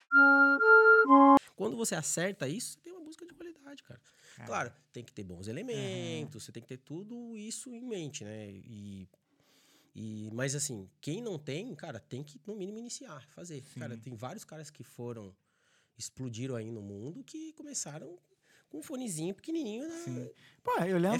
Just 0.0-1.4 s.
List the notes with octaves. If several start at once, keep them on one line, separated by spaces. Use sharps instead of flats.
C#4 F6
A4 F6
C#4 C6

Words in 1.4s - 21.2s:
Quando você acerta isso, você tem uma música de qualidade, cara. Claro, tem que ter bons elementos, você tem que ter tudo isso em mente, né? E e, mas assim, quem não tem, cara, tem que no mínimo iniciar, fazer. Cara, tem vários caras que foram, explodiram aí no mundo que começaram com um fonezinho pequenininho, né? Pô, eu É lembro.